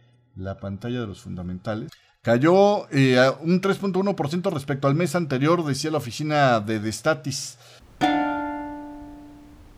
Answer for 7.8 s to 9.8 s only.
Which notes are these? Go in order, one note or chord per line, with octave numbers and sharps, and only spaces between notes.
D4 D#4 F5 F#5 G#5